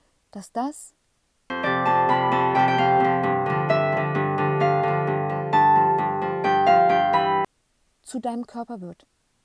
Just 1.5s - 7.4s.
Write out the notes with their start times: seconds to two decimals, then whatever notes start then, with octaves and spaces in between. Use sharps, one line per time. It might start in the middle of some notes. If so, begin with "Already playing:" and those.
Already playing: F2 C5
1.63 C3 F3 D5
1.85 F2 A5
2.09 C3 F3 B5
2.32 F2 A5
2.55 C3 F3 G5
2.68 G5
2.78 F2 F5
3.00 C3 F3
3.23 G2
3.46 D3 F3
3.69 G2 E5
3.92 D3 F3
4.15 G2
4.38 D3 F3
4.60 G2 F5
4.83 D3 F3
5.07 G2
5.29 F3
5.53 G2 A5
5.76 F3
5.98 G2
6.22 F3
6.44 G2 G5
6.66 F3 F5
6.89 G2 G5
7.13 E3 B5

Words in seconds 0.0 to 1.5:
dass das